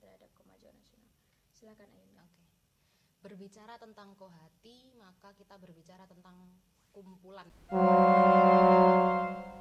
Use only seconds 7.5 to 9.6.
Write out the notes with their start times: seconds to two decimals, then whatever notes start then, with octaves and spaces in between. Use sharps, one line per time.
7.74 F#3 G3 C5 F5